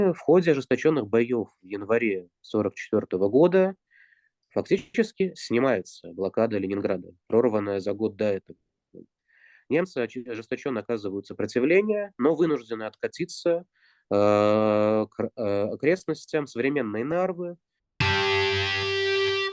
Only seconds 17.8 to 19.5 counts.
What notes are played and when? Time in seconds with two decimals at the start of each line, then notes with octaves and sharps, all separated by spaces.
18.01 G4 A5